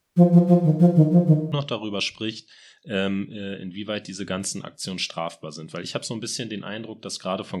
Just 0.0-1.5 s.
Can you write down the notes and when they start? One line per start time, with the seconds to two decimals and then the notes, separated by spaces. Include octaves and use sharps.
0.17 F3
0.33 F3
0.47 F3
0.64 D#3
0.80 F3
0.96 D#3
1.11 F3
1.27 D#3